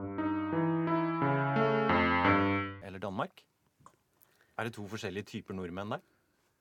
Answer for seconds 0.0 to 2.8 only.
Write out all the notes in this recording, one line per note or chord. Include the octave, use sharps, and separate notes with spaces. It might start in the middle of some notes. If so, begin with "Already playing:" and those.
Already playing: G2
D#4
E3
E4
C#3
A3
F2
G2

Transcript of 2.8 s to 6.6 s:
eller Danmark? Er det to forskjellige typer nordmenn der?